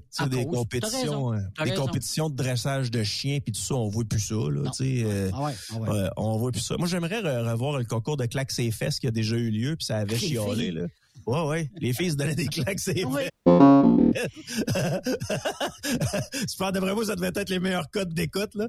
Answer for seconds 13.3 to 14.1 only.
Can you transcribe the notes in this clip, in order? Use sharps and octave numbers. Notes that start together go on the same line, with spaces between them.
F2
C#3
A#1
D#1